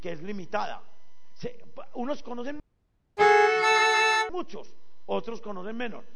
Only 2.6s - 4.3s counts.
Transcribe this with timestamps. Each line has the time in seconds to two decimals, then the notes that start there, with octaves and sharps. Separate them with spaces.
3.19 F#4 G#4 A4
3.63 A5 E6